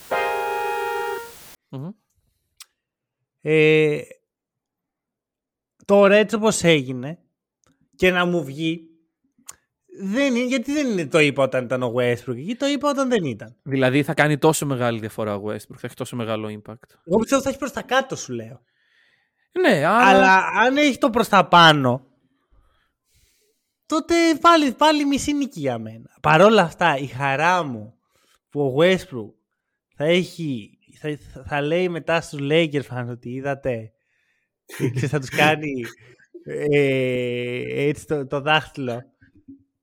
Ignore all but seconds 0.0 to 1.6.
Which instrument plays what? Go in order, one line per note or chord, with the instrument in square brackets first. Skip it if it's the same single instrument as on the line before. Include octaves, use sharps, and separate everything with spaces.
[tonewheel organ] G4 G#4 [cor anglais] A#4 [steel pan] C5 D#5 F5 [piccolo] G#5